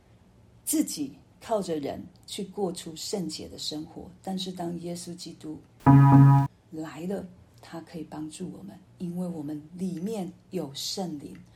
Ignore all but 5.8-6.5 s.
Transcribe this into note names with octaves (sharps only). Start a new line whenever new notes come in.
C#3
C#3